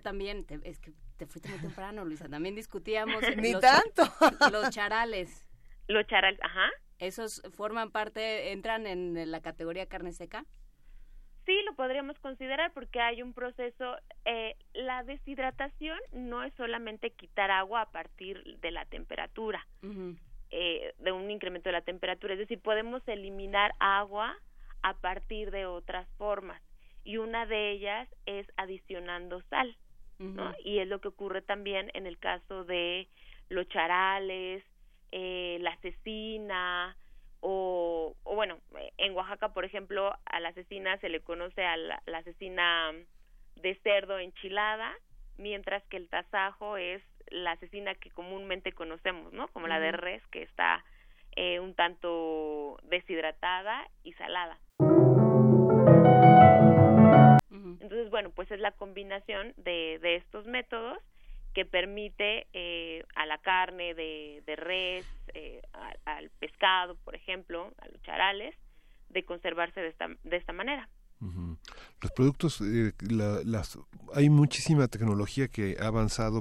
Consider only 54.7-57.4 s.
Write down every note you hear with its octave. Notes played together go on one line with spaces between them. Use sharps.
D#3 F#3 D#4
E4
C3 F#4
F#3 A3
C3
F#3 A3
C3 A4
C5
E3 G#3 D#5
C3 F#5
E3 G#3 F#5
F#5
A2 E5
E3 A3
A2
E3 A3
E5
C#3 F#5